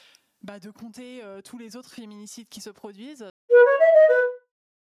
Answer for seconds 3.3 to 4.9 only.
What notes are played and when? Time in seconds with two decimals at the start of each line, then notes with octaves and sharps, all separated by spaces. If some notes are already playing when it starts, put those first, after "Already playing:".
3.50 B4
3.65 C#5
3.79 E5
3.93 D#5
4.08 B4